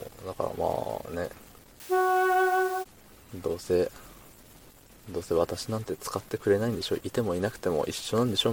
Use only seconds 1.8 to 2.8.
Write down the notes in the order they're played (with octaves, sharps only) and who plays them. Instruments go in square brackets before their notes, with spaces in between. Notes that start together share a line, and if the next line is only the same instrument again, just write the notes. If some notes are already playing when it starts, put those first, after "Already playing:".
[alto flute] F#4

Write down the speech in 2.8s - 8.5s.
どうせ、どうせ私なんて使ってくれないんでしょ？いてもいなくても一緒なんでしょ？